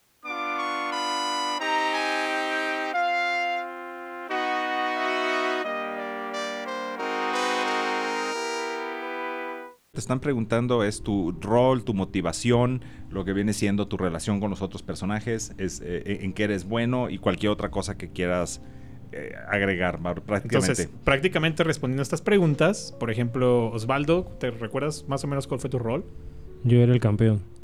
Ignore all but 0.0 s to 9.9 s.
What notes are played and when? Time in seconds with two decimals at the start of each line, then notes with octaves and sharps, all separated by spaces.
0.25 B3 D4 F4 D6
0.58 C#6
0.92 B5
1.59 C4 D#4 G4 A#5
1.93 G#5
2.27 G5
2.94 C4 F4 F5
4.29 B3 D#4 F#4
4.96 E5
5.63 G3 A#3 D4 G4 D#5
5.97 D5
6.31 D5
6.64 C5
6.98 G#3 C4 D#4 F#4 A#4
7.32 B4
7.66 A#4
8.33 B3 E4 G4
9.00 B4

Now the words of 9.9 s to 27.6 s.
te están preguntando es tu rol, tu motivación, lo que viene siendo tu relación con los otros personajes, es eh, en qué eres bueno y cualquier otra cosa que quieras eh, agregar prácticamente. Entonces, prácticamente respondiendo a estas preguntas, por ejemplo, Osvaldo, ¿te recuerdas más o menos cuál fue tu rol? Yo era el campeón.